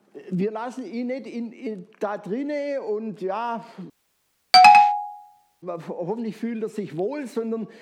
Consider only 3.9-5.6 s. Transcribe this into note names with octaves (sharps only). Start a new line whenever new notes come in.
F#5
G#5
G#5